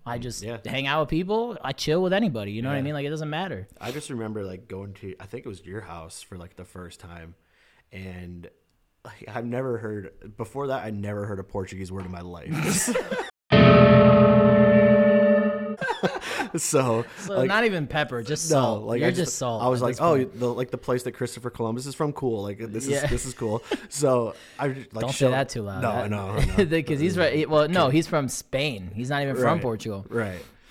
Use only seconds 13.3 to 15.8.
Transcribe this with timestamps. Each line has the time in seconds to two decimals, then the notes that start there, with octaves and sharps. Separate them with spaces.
13.52 C2 F2 B2 G#3 A3 D5